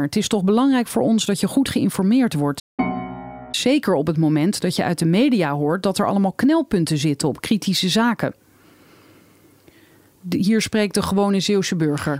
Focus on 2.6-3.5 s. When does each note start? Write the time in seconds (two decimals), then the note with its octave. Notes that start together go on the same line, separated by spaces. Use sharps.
2.79 B1 C3 F#5 C6 C#7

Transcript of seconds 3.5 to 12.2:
Zeker op het moment dat je uit de media hoort dat er allemaal knelpunten zitten op kritische zaken hier spreekt de gewone Zeeuwse burger.